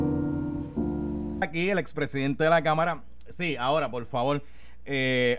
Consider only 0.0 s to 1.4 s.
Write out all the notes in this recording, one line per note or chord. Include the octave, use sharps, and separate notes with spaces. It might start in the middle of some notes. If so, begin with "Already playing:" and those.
Already playing: F1 E2 D3 A#4
D2 D3 F3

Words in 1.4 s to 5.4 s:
aquí, el expresidente de la Cámara. Sí, ahora, por favor, eh,